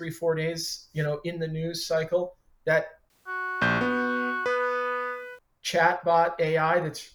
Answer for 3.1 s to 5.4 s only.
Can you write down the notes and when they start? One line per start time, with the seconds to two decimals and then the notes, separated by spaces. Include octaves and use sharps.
3.27 F#4
3.61 A#1 G6
3.81 B3
4.46 B3 B4